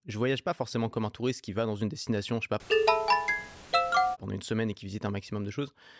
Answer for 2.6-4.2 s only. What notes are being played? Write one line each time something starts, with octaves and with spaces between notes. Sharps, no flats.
G#4 A4 A6 E7
E5 A5 B5 E6
G#5 B5 A6
G#6 C7
C5 F5 E6 E7
F#5 D6 F6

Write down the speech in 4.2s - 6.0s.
pendant une semaine et qui visite un maximum de choses.